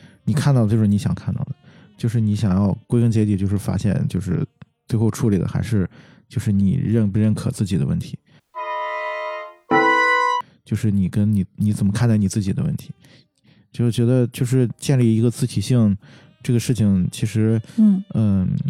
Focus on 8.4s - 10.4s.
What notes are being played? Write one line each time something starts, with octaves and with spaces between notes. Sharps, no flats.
F4 A4 D#5 B5
C4 E4 A4 B4 B5 C6